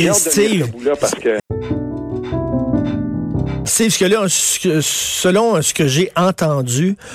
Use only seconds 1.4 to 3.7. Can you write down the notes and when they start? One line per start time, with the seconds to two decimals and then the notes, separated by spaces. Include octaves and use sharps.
1.50 B1 A4
1.70 B1 D4
1.90 B2 E4
2.11 B2 F#4
2.31 C2 E4
2.52 B2 C4
2.73 A1 D4
2.93 A1
3.14 E3
3.34 C2